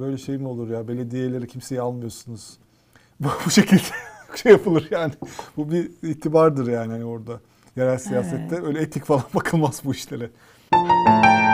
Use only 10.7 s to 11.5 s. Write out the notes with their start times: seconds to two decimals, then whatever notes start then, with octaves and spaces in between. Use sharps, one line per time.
10.72 F3 A5
10.89 A#5
11.06 A2 A5
11.23 G5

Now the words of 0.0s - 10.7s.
Böyle şey mi olur ya? Belediyeleri kimseyi almıyorsunuz. Bu, bu şekilde şey yapılır yani. Bu bir itibardır yani hani orada. Yerel siyasette öyle etik falan bakılmaz bu işlere.